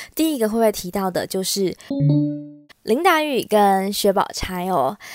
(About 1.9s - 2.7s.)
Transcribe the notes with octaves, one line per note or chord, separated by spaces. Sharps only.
C#4
D3
D4